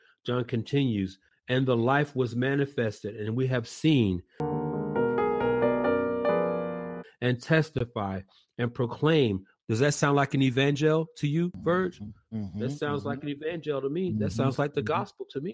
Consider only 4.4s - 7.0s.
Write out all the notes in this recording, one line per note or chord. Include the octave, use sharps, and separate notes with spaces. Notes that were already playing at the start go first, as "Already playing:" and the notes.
Already playing: D#2 D3 A#4
D#2
G#3
B2 A#4
B1 G#4
B1 A#4
B2 A#4 D5
F#2 A#4 D5
F#2
D5
F3 G#4 B4